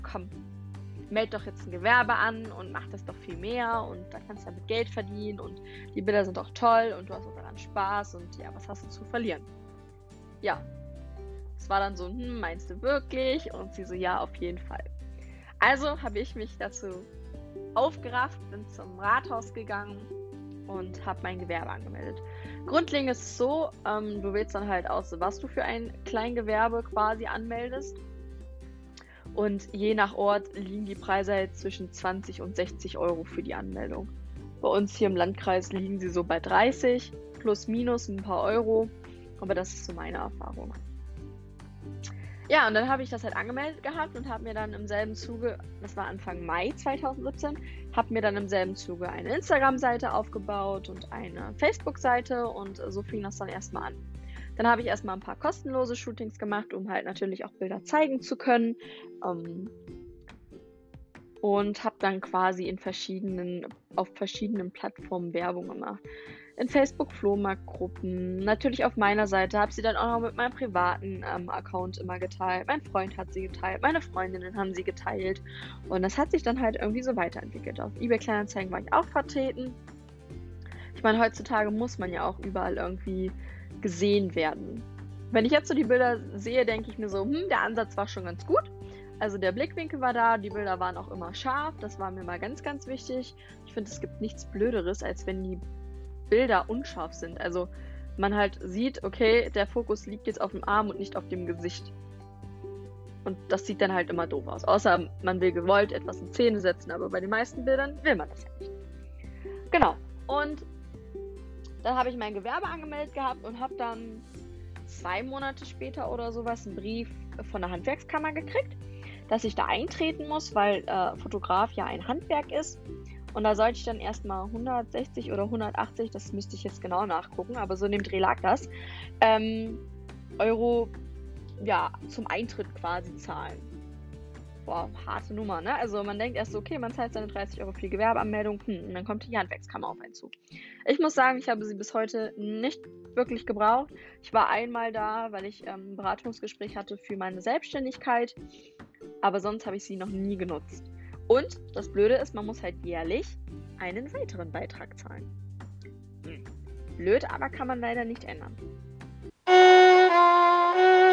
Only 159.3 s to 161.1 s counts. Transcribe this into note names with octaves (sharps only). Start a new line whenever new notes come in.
F#4
F4
F#4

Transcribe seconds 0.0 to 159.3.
komm, meld doch jetzt ein Gewerbe an und mach das doch viel mehr und da kannst du damit Geld verdienen und die Bilder sind doch toll und du hast auch daran Spaß und ja, was hast du zu verlieren? Ja. Es war dann so, hm, meinst du wirklich? Und sie so, ja, auf jeden Fall. Also habe ich mich dazu aufgerafft, bin zum Rathaus gegangen und habe mein Gewerbe angemeldet. Grundlegend ist es so, ähm, du wählst dann halt aus, was du für ein Kleingewerbe quasi anmeldest. Und je nach Ort liegen die Preise halt zwischen 20 und 60 Euro für die Anmeldung. Bei uns hier im Landkreis liegen sie so bei 30, plus minus ein paar Euro. Aber das ist so meine Erfahrung. Ja, und dann habe ich das halt angemeldet gehabt und habe mir dann im selben Zuge, das war Anfang Mai 2017, habe mir dann im selben Zuge eine Instagram-Seite aufgebaut und eine Facebook-Seite und so fing das dann erstmal an. Dann habe ich erstmal ein paar kostenlose Shootings gemacht, um halt natürlich auch Bilder zeigen zu können. Ähm, und habe dann quasi in verschiedenen, auf verschiedenen Plattformen Werbung gemacht in Facebook-Flohmarktgruppen, natürlich auf meiner Seite, habe sie dann auch noch mit meinem privaten ähm, Account immer geteilt. Mein Freund hat sie geteilt, meine Freundinnen haben sie geteilt und das hat sich dann halt irgendwie so weiterentwickelt. Auf eBay Kleinanzeigen war ich auch vertreten. Ich meine, heutzutage muss man ja auch überall irgendwie gesehen werden. Wenn ich jetzt so die Bilder sehe, denke ich mir so, hm, der Ansatz war schon ganz gut. Also der Blickwinkel war da, die Bilder waren auch immer scharf, das war mir mal ganz, ganz wichtig. Ich finde, es gibt nichts Blöderes, als wenn die Bilder unscharf sind. Also man halt sieht, okay, der Fokus liegt jetzt auf dem Arm und nicht auf dem Gesicht. Und das sieht dann halt immer doof aus. Außer man will gewollt etwas in Szene setzen, aber bei den meisten Bildern will man das ja nicht. Genau. Und dann habe ich mein Gewerbe angemeldet gehabt und habe dann zwei Monate später oder sowas einen Brief von der Handwerkskammer gekriegt, dass ich da eintreten muss, weil äh, Fotograf ja ein Handwerk ist und da sollte ich dann erstmal 160 oder 180, das müsste ich jetzt genau nachgucken, aber so in dem Dreh lag das, ähm, Euro ja, zum Eintritt quasi zahlen. Boah, harte Nummer, ne? Also man denkt erst so, okay, man zahlt seine 30 Euro für die Gewerbeanmeldung, hm, und dann kommt die Handwerkskammer auf einen zu. Ich muss sagen, ich habe sie bis heute nicht wirklich gebraucht. Ich war einmal da, weil ich ähm, ein Beratungsgespräch hatte für meine Selbstständigkeit, aber sonst habe ich sie noch nie genutzt. Und das Blöde ist, man muss halt jährlich einen weiteren Beitrag zahlen. Hm. Blöd, aber kann man leider nicht ändern.